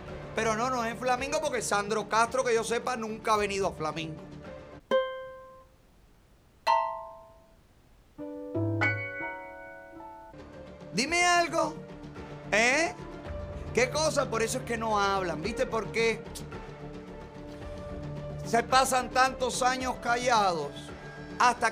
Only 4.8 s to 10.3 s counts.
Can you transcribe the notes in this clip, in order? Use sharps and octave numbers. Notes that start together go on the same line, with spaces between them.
C5
E5 A5 A#5 C6
D4 B4 D5
G#2 E4 G4
C#5 F5 A5 F#6 B6 C#7
E4 F#5 A#5
E4 A5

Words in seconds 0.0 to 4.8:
Pero no, no es flamingo porque Sandro Castro, que yo sepa, nunca ha venido a flamingo.